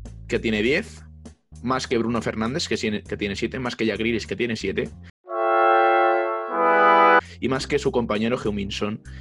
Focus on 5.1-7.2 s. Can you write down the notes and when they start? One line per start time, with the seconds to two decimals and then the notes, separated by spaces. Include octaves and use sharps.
5.27 F4 A4 C#5 E5 G5
6.51 G3 B3 E4 G#4 B4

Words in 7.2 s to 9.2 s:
y más que su compañero Heuminson,